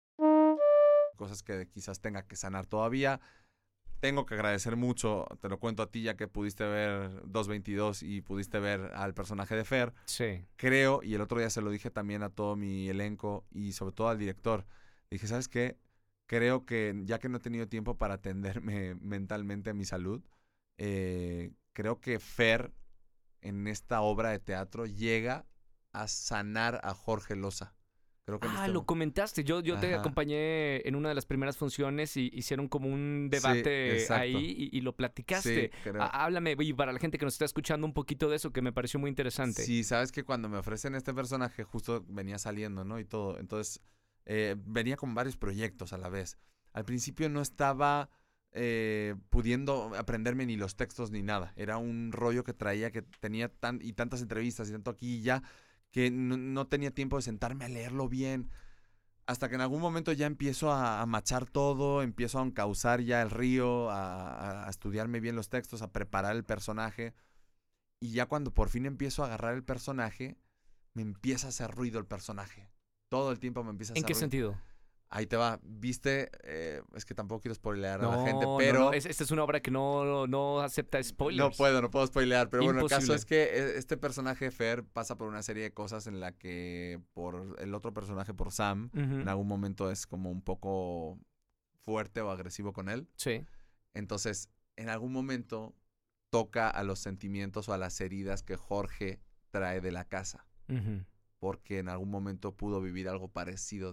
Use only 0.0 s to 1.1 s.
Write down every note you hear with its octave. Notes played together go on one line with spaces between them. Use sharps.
D#4
D5